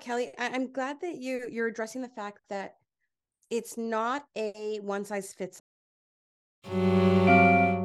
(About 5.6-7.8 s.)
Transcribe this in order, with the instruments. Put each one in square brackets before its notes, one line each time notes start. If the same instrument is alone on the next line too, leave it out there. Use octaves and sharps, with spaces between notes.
[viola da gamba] G2 F#3
[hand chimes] C4 F5 D7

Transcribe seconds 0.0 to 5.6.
kelly? I- i'm glad that you you're addressing the fact that it's not a one size fits